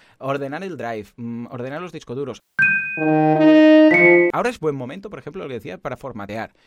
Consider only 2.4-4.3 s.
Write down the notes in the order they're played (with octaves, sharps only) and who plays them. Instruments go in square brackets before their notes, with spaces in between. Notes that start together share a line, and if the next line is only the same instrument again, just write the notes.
[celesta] G6 D#7
[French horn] D#3
D#4
[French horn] F3 [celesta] B6 C#7